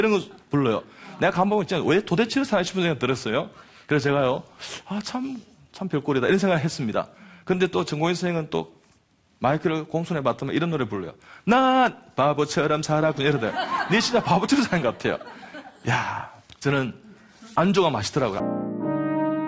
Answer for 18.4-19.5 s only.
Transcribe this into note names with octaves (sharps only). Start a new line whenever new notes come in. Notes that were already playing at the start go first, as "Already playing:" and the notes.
Already playing: A#2 F3 G#3 C4 D4
D3 G3 D4 D#4